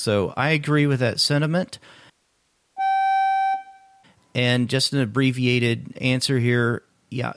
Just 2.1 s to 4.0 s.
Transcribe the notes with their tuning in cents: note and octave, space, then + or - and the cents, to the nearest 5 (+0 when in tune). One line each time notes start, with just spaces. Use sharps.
G5 -20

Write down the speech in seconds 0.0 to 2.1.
So I agree with that sentiment.